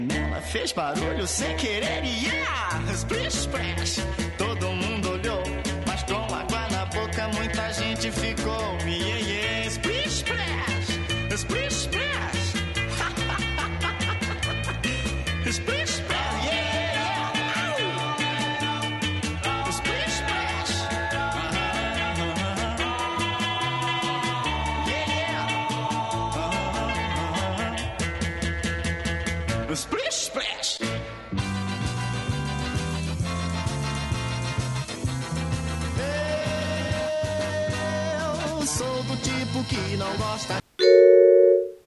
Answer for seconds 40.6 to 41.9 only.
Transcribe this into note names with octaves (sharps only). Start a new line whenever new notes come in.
F#4 A4 A#4 C#5